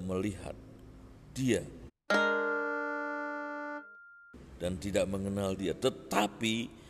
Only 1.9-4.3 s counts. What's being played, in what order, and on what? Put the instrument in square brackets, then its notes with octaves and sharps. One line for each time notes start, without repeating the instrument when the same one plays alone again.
[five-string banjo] G#3 A#4 [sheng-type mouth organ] D4 [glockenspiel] F6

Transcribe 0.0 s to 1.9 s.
melihat dia